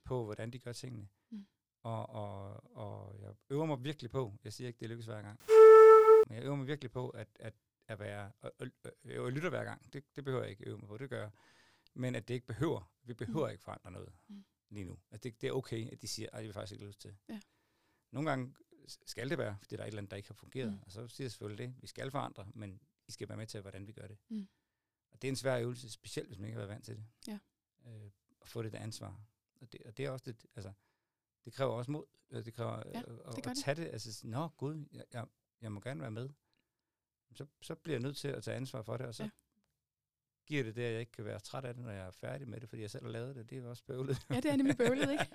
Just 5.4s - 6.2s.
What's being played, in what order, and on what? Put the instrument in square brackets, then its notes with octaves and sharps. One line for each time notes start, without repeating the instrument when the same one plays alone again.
[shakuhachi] A4